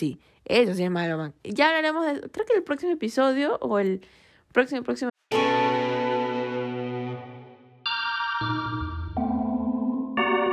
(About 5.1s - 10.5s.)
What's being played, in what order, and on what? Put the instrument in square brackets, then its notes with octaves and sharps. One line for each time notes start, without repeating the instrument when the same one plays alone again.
[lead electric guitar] B2 [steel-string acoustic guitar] C#4 G#4 A4 [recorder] B4 [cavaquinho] A5 C#6
[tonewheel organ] A#5 D6 F6 G6
A#2 D#4 D6 F6
E2
A3 B3 C4
A#3 F#4 G4 D5 F#5 A#5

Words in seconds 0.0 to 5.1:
sí, eso sí es malo, man. Ya hablaremos de creo que el próximo episodio o el próximo próximo